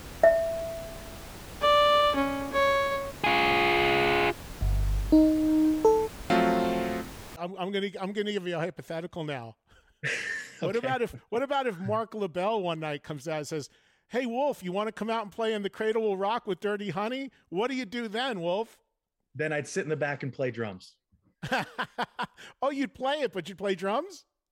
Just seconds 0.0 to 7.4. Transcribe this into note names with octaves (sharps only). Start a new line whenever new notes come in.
E5
D5
C#4
C#5
F4 G#4
G1
D#4
A4
F3 F#3 A3 C4 F4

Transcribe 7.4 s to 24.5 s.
I'm, I'm, gonna I'm gonna give you a hypothetical now. okay. What about if What about if Marc Labelle one night comes out and says, "Hey Wolf, you want to come out and play in the Cradle Will Rock with Dirty Honey?" What do you do then, Wolf? Then I'd sit in the back and play drums. oh, you'd play it, but you'd play drums.